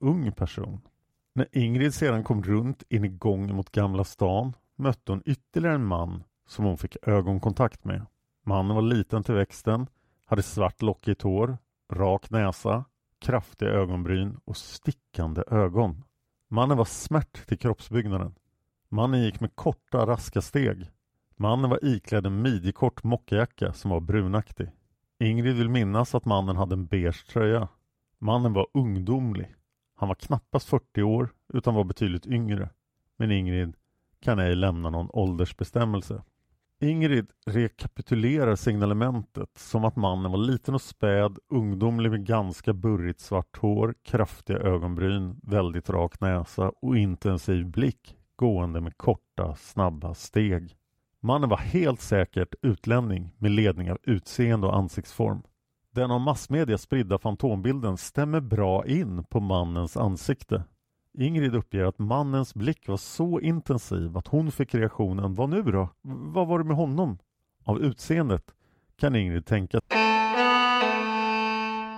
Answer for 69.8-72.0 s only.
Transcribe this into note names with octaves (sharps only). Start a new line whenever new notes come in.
A3
B3
A3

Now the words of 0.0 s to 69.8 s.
ung person. När Ingrid sedan kom runt in i gången mot Gamla stan mötte hon ytterligare en man som hon fick ögonkontakt med. Mannen var liten till växten, hade svart lockigt hår, rak näsa, kraftiga ögonbryn och stickande ögon. Mannen var smärt till kroppsbyggnaden. Mannen gick med korta, raska steg. Mannen var iklädd en midjekort mockajacka som var brunaktig. Ingrid vill minnas att mannen hade en beige tröja. Mannen var ungdomlig. Han var knappast 40 år utan var betydligt yngre. Men Ingrid kan ej lämna någon åldersbestämmelse. Ingrid rekapitulerar signalementet som att mannen var liten och späd, ungdomlig med ganska burrigt svart hår, kraftiga ögonbryn, väldigt rak näsa och intensiv blick, gående med korta, snabba steg. Mannen var helt säkert utlänning med ledning av utseende och ansiktsform. Den av massmedia spridda fantombilden stämmer bra in på mannens ansikte. Ingrid uppger att mannens blick var så intensiv att hon fick reaktionen ”Vad nu då? Vad var det med honom?” Av utseendet kan Ingrid tänka